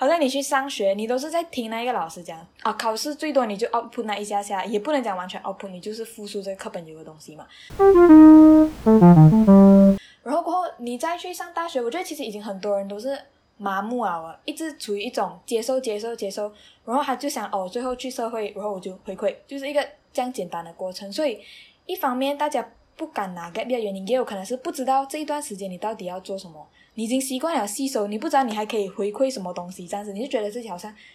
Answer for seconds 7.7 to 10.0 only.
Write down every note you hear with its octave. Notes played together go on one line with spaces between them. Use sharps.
G4
F4
D#4
A3
F3
D#3
A3
G3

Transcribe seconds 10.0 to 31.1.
然后过后你再去上大学，我觉得其实已经很多人都是麻木啊，一直处于一种接受、接受、接受，然后他就想哦，最后去社会，然后我就回馈，就是一个这样简单的过程。所以一方面大家。不敢拿 gap year 原因也有可能是不知道这一段时间你到底要做什么，你已经习惯了吸收，你不知道你还可以回馈什么东西，这样子你就觉得自己好像